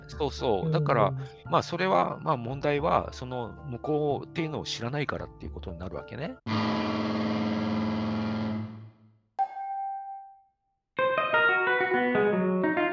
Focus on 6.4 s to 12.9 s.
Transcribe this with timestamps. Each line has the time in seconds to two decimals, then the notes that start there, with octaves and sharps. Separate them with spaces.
6.47 A2 D#4
9.39 G5
10.99 C5
11.18 D#5
11.34 A#4
11.49 F#4
11.67 B4
11.80 F#4
11.94 B3
12.15 G#3
12.33 F#3
12.64 D#4
12.77 F4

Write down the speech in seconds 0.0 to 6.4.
そうそう。だから、まあそれはまあ問題はその向こうっていうのを知らないからっていうことになるわけね。